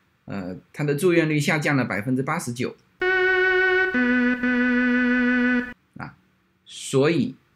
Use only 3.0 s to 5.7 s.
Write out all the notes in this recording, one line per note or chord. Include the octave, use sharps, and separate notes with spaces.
F#4
B3
B3